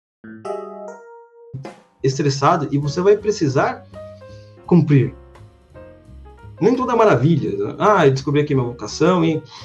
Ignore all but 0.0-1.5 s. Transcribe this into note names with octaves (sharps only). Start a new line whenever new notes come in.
A2
G3 F#4 G#4 D#5 E5
A#4